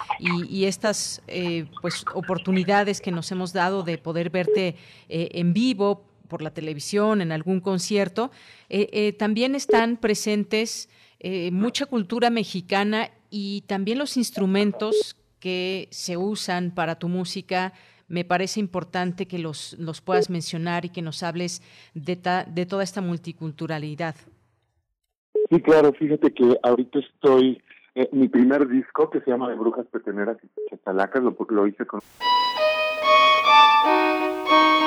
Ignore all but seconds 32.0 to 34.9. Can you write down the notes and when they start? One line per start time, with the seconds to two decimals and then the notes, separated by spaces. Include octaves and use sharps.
32.22 B5
32.59 D#5
33.03 D#5 C#6
33.45 A5 D6
33.84 D#4 F#4
34.47 D#4 C#6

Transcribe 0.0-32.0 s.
y, estas eh, pues oportunidades que nos hemos dado de poder verte eh, en vivo, por la televisión, en algún concierto, eh, eh, también están presentes eh, mucha cultura mexicana y también los instrumentos que se usan para tu música. Me parece importante que los, los puedas mencionar y que nos hables de, de toda esta multiculturalidad. Sí, claro, fíjate que ahorita estoy, mi primer disco que se llama De Brujas Peteneras y Chatalacas, lo, lo hice con